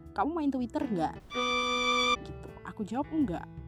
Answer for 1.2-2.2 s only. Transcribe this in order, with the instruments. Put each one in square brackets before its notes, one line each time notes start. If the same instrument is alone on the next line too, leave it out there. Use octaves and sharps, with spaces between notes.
[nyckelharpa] B3 [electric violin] D6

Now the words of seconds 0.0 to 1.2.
Kamu main twitter nggak?